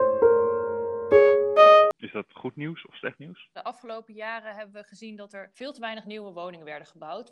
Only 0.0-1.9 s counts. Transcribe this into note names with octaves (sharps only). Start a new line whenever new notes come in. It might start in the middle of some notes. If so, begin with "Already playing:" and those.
Already playing: C5 C#5
A#4
G#4 C#5
D#5